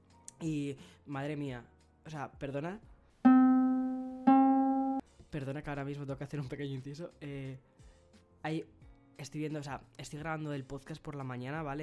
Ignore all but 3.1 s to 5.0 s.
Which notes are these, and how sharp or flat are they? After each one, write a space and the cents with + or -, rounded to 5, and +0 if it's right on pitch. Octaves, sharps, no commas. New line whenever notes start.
C4 -25
C4 +40